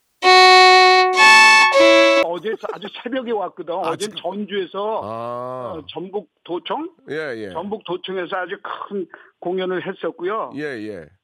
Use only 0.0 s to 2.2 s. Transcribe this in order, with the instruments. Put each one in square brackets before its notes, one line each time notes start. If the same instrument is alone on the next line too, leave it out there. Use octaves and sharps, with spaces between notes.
[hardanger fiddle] F#4
A5 C#6
E4 C#5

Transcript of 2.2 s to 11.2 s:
어제 아주 새벽에 왔거든. 어제 지금- 전주에서 아. 어, 전북 도청? 예, 예. 전북 도청에서 아주 큰 공연을 했었고요. 예, 예.